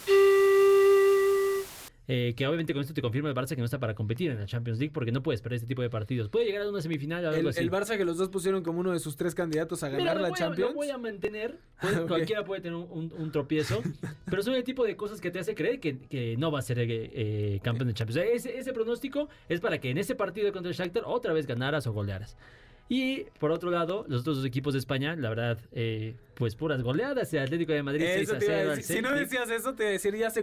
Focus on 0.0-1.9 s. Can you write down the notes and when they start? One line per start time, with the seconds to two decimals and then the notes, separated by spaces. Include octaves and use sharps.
0.07 G4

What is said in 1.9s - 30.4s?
Eh, que obviamente con esto te confirma el Barça que no está para competir en la Champions League porque no puedes perder este tipo de partidos. Puede llegar a una semifinal o algo el, El Barça que los dos pusieron como uno de sus tres candidatos a ganar la Champions. lo voy a mantener. Cualquiera puede tener un, tropiezo. pero son el tipo de cosas que te hace creer que, no va a ser eh, eh, campeón de Champions. Ese, ese pronóstico es para que en ese partido contra el Shakhtar otra vez ganaras o golearas. Y por otro lado, los otros dos equipos de España, la verdad, eh, pues puras goleadas. El Atlético de Madrid 6 a 0 Si no decías eso, te decir ya sé